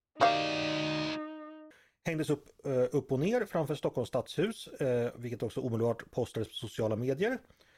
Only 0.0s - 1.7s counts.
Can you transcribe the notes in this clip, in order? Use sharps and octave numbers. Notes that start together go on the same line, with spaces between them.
A#3 D#4 F#4 G4 D5 F5